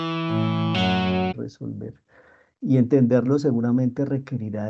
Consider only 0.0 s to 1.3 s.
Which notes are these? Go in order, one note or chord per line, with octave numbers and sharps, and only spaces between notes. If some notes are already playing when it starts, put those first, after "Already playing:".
Already playing: E3
A2
F#2 F#3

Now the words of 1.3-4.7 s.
resolver. Y entenderlo seguramente requerirá